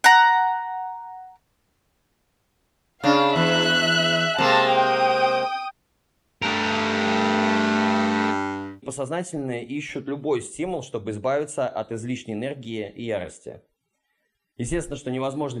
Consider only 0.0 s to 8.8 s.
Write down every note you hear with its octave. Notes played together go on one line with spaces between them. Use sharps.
F#5 A#5
C#3 D4 F5
E2 E5 F#6
C3 G#3 A#3 A5
G5 D#6
G2 A3 A#4